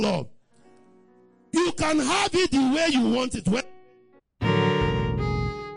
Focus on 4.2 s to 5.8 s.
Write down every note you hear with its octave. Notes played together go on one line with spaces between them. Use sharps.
A2 D3 F3 F#3 A#4
E1 A1
G#4